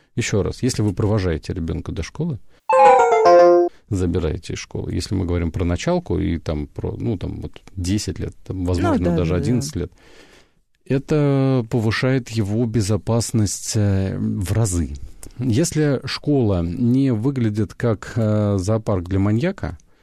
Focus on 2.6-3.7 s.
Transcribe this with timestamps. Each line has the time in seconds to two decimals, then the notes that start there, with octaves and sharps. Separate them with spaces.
2.69 C5 A5
2.79 G#5
2.85 B4 G5
2.98 A#4 F#5
3.12 A4 F5
3.25 F4 C5
3.39 F4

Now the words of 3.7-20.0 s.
забираете из школы. Если мы говорим про началку и там про, ну, там вот 10 лет, там, возможно, ну, да, даже 11 да. лет, это повышает его безопасность э, в разы. Если школа не выглядит как э, зоопарк для маньяка,